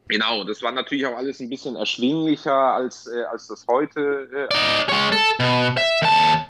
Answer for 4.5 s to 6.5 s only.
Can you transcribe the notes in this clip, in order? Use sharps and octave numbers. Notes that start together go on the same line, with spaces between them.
D#4 D5
G#3 C#5
A4
B2
E5
D#2 A5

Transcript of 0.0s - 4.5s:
Genau, das war natürlich auch alles ein bisschen erschwinglicher als, äh, als das heute, äh,